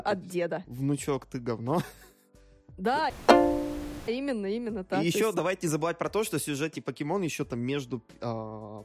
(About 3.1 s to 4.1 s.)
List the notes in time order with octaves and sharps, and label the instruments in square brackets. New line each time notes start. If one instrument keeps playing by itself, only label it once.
[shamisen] D4 F4 C5